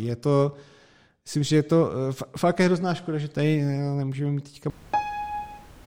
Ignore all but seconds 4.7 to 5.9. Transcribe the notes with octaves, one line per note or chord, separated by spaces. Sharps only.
G#5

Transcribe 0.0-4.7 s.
je to, myslím, že je to, eh, fakt je hrozná škoda, že tady eh, nemůžeme mít teďka